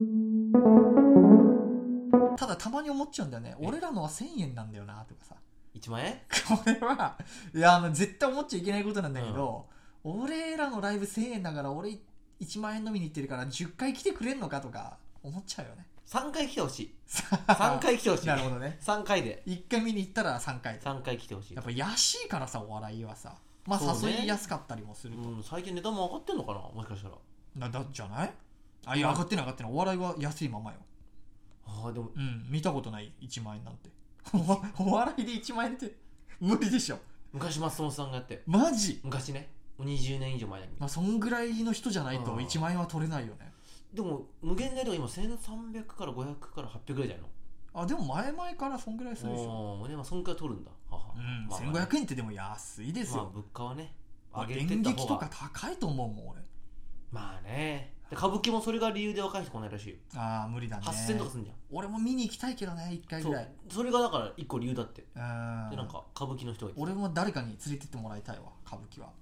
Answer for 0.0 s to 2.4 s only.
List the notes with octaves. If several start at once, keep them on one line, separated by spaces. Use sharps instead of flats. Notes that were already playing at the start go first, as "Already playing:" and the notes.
Already playing: A3
B3
A3
B3
C#4
F#3
G#3
A3
B3
B3